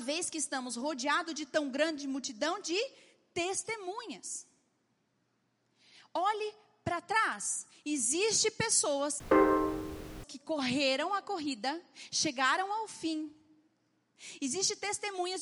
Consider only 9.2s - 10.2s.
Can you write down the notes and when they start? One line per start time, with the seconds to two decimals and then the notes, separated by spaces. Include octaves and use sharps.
9.31 D#4 G4 A4 C5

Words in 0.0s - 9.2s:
vez que estamos rodeados de tão grande multidão de testemunhas. Olhe para trás. Existem pessoas